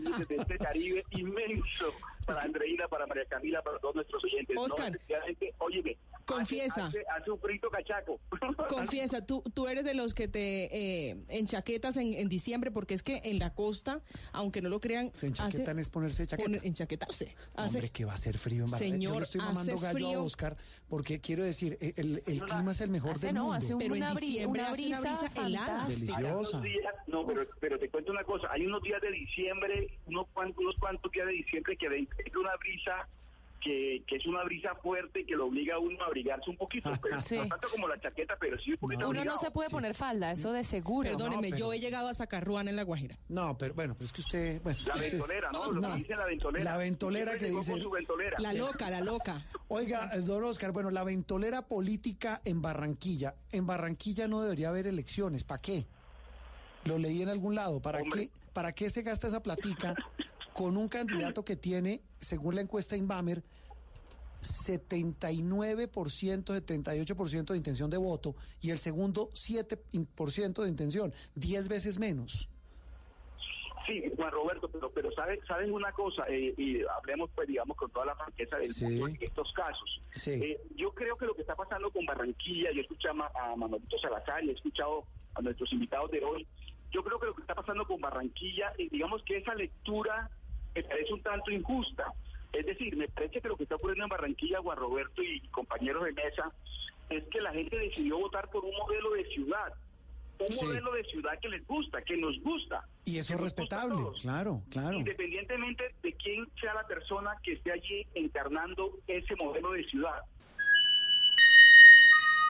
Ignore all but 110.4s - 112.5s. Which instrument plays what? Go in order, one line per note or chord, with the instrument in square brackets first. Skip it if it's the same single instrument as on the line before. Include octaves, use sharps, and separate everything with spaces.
[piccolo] G#6
F#7
[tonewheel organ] A#6
[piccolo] D#6